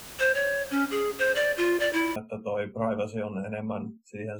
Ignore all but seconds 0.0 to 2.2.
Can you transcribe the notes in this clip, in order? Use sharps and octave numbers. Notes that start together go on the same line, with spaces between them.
C5
C#5
C#4
G#4
C5
D5
F4
D5
E4